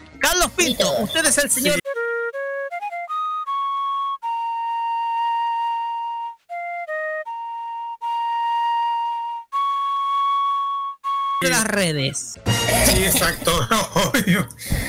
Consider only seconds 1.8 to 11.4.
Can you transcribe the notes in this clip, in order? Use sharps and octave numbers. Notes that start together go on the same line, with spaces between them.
C#5
A#4
C#5
F5
G#5
F5
D#6
C#6
A#5
F5
D#5
A#5
A#5
C#6
C#6